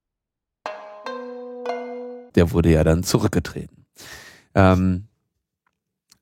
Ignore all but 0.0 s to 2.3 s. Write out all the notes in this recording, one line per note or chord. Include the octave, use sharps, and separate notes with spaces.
G#3
B3 C5
B4 F5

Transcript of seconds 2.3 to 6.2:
Der wurde ja dann zurückgetreten. Ähm,